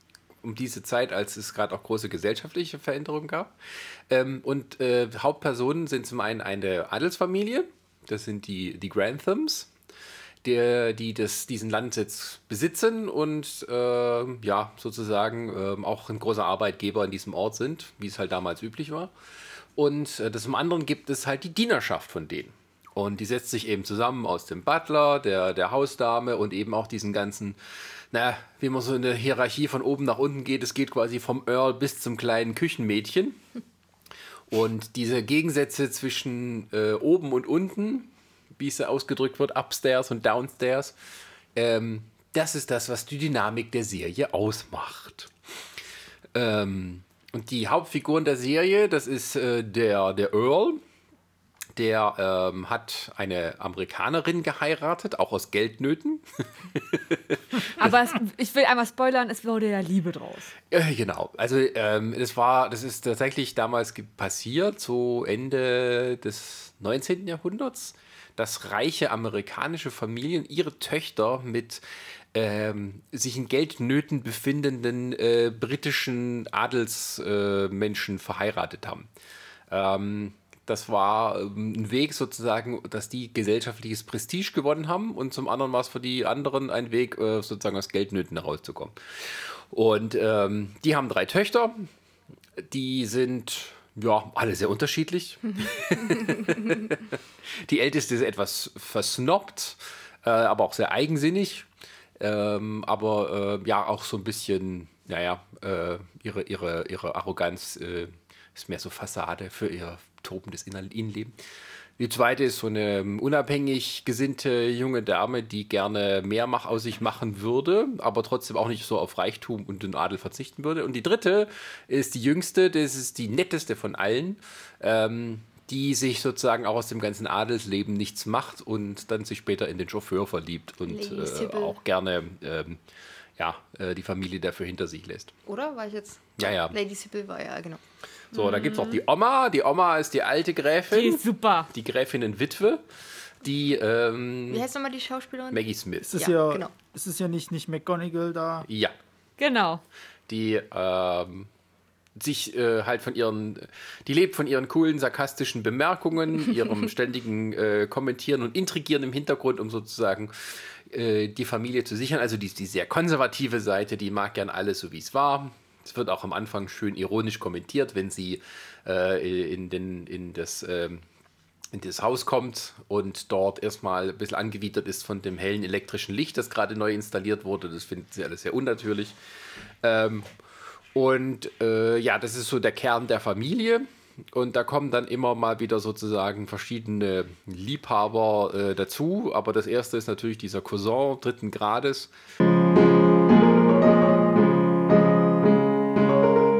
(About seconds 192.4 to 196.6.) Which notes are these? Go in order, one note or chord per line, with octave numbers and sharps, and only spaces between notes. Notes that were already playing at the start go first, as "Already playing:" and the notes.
Already playing: C#3 F3 G#3
C#3 F3 G#3
A#2 F3 G#3 G#4
A#4
A#4
C#5
A#2 F3 G#3 D#5
C#5
D#5
C#3 F3 G#3
C#3 F3 G#3 D#5
C#3 G#3
C#3 G#3
C#5
A#4
A#4